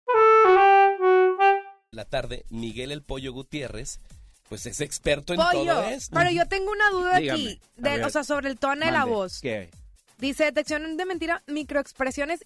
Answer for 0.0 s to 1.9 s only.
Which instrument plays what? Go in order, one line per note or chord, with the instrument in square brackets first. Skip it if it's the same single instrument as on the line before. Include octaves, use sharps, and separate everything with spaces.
[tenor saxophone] B4
A4
F#4
G4
F#4
G4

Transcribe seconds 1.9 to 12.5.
la tarde, Miguel el Pollo Gutiérrez, pues es experto en Pollo, todo esto. pero yo tengo una duda Dígame, aquí, de- o sea, sobre el tono de la voz. ¿Qué? Dice detección de mentira, microexpresiones